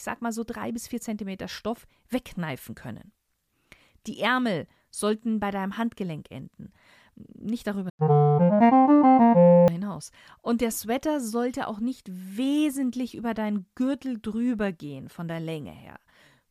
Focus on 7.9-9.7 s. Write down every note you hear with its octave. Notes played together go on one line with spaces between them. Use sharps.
D#3
D3
F3
G#3
A#3
C4
D4
C4
A#3
F3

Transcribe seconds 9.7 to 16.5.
hinaus. Und der Sweater sollte auch nicht wesentlich über deinen Gürtel drüber gehen von der Länge her.